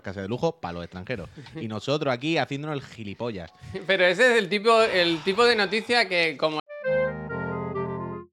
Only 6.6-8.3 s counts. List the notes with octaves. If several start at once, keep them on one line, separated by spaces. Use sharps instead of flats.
D5
D#2 D#3 G#3 C5
A#4
F2 C3 F3 G#3 A#4
G#4
F2 C3 F3 G#3 G4
G4
F4
G#4